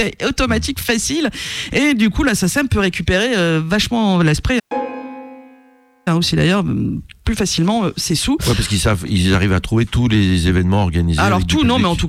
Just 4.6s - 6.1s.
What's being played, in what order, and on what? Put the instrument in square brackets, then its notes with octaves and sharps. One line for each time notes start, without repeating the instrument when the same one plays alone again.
[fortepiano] B3 C4 G#5